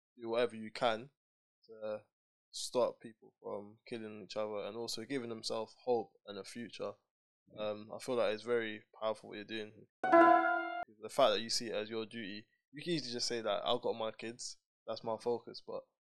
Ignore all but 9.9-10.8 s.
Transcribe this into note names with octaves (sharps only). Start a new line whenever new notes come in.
F#5
E4
F5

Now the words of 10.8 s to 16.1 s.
The fact that you see it as your duty, you can easily just say that I've got my kids, that's my focus, but